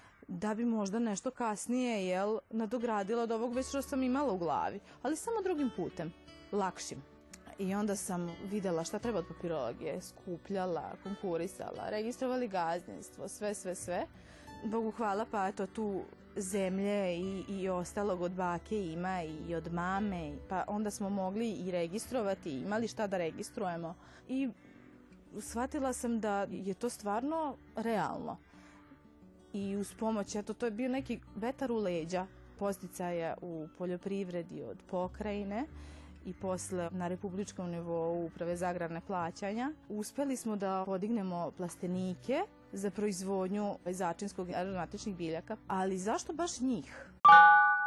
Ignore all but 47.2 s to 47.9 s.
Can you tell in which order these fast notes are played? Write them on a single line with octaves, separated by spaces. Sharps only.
D6 G#5 F#6